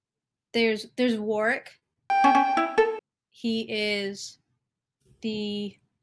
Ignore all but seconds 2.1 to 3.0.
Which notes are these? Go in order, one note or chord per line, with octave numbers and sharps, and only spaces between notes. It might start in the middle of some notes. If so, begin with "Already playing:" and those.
Already playing: G5
C#4
C#4
E4
A4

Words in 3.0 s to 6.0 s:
He is the